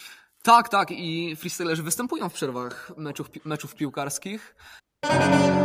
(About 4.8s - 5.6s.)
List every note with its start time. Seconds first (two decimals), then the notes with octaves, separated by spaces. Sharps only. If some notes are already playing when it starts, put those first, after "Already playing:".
5.03 D4
5.09 F#2 C#3 F#3 D#4
5.21 D4
5.32 D4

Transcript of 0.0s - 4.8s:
Tak, tak i freestylerzy występują w przerwach meczów, meczów piłkarskich.